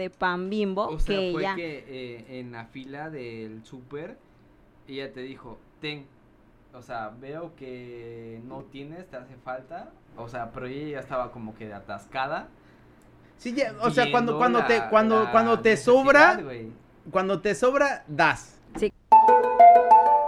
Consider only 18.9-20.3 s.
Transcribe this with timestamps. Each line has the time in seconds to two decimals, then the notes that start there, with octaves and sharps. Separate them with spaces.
19.12 A5
19.28 B4
19.43 B4
19.59 F5
19.75 B4
19.91 A5
20.06 D5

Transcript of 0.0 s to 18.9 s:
de pan Bimbo O sea, que fue ella que eh, en la fila del súper ella te dijo, ten, o sea, veo que no tienes, te hace falta, o sea, pero ella ya estaba como que atascada. Sí, ya, o sea, cuando, cuando te, cuando, cuando te sobra, cuando te sobra, das. Sí,